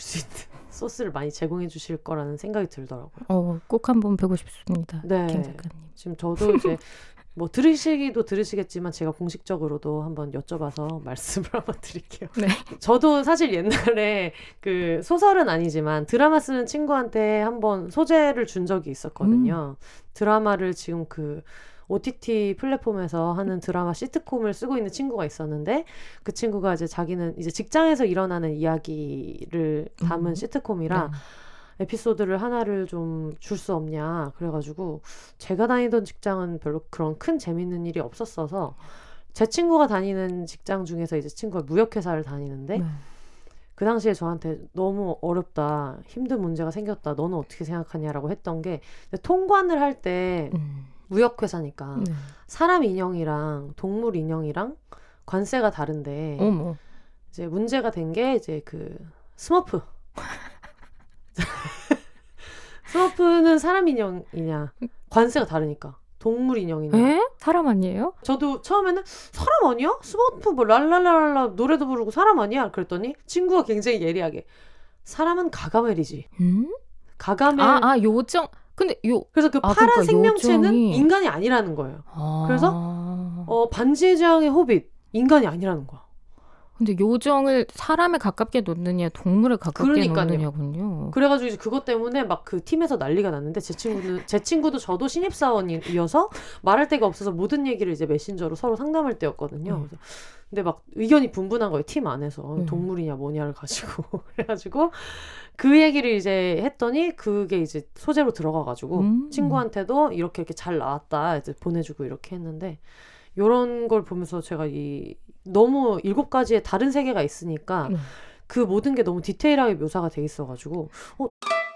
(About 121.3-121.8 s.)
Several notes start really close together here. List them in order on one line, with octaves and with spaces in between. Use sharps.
D#6 D6 E5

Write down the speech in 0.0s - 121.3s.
수 있는 소스를 많이 제공해 주실 거라는 생각이 들더라고요. 어, 꼭 한번 뵈고 싶습니다. 네. 김 작가님. 지금 저도 이제 뭐 들으시기도 들으시겠지만 제가 공식적으로도 한번 여쭤봐서 말씀을 한번 드릴게요. 네. 저도 사실 옛날에 그 소설은 아니지만 드라마 쓰는 친구한테 한번 소재를 준 적이 있었거든요. 음. 드라마를 지금 그 OTT 플랫폼에서 하는 드라마 시트콤을 쓰고 있는 친구가 있었는데 그 친구가 이제 자기는 이제 직장에서 일어나는 이야기를 담은 음. 시트콤이라 네. 에피소드를 하나를 좀줄수 없냐 그래가지고 제가 다니던 직장은 별로 그런 큰 재밌는 일이 없었어서 제 친구가 다니는 직장 중에서 이제 친구가 무역회사를 다니는데 네. 그 당시에 저한테 너무 어렵다 힘든 문제가 생겼다 너는 어떻게 생각하냐라고 했던 게 통관을 할때 음. 무역회사니까 네. 사람 인형이랑 동물 인형이랑 관세가 다른데 어머. 이제 문제가 된게 이제 그 스머프. 스머프는 사람 인형이냐 관세가 다르니까 동물 인형이냐. 에? 사람 아니에요? 저도 처음에는 사람 아니야? 스머프 뭐 랄랄랄라 노래도 부르고 사람 아니야? 그랬더니 친구가 굉장히 예리하게 사람은 가가멜이지. 음? 가가멜. 아, 아, 요정. 근데 요 그래서 그 아, 파란 그러니까 생명체는 요정이- 인간이 아니라는 거예요. 아. 그래서? 어 반지의 제왕의 호빗 인간이 아니라는 거야. 근데 요정을 사람에 가깝게 놓느냐 동물에 가깝게 그러니까요. 놓느냐군요. 그래가지고 이제 그것 때문에 막그 팀에서 난리가 났는데 제 친구는 제 친구도 저도 신입 사원이어서 말할 데가 없어서 모든 얘기를 이제 메신저로 서로 상담할 때였거든요. 음. 그래서 근데 막 의견이 분분한 거예요 팀 안에서 음. 동물이냐 뭐냐를 가지고 그래가지고 그 얘기를 이제 했더니 그게 이제 소재로 들어가가지고 음. 친구한테도 이렇게 이렇게 잘 나왔다 이제 보내주고 이렇게 했는데 요런 걸 보면서 제가 이 너무 일곱 가지의 다른 세계가 있으니까 네. 그 모든 게 너무 디테일하게 묘사가 돼 있어가지고 어